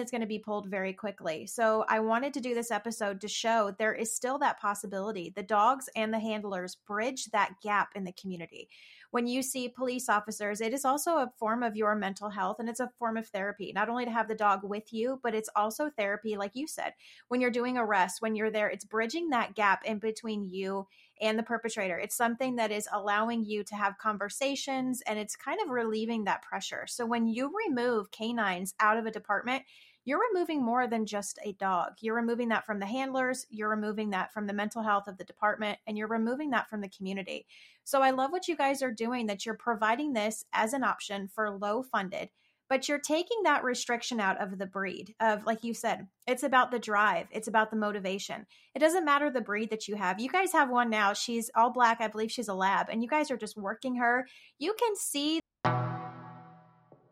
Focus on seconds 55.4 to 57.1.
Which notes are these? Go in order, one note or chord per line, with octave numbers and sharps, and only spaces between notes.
B2 E3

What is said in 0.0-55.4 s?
that's going to be pulled very quickly. So I wanted to do this episode to show there is still that possibility. The dogs and the handlers bridge that gap in the community. When you see police officers, it is also a form of your mental health and it's a form of therapy, not only to have the dog with you, but it's also therapy, like you said. When you're doing arrests, when you're there, it's bridging that gap in between you and the perpetrator. It's something that is allowing you to have conversations and it's kind of relieving that pressure. So when you remove canines out of a department, you're removing more than just a dog. You're removing that from the handlers, you're removing that from the mental health of the department, and you're removing that from the community. So I love what you guys are doing that you're providing this as an option for low funded but you're taking that restriction out of the breed of like you said it's about the drive it's about the motivation. It doesn't matter the breed that you have. You guys have one now. She's all black. I believe she's a lab and you guys are just working her. You can see